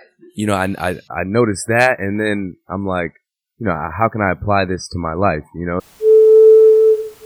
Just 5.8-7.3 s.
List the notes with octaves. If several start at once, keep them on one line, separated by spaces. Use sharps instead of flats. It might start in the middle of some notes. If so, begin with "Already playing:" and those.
A4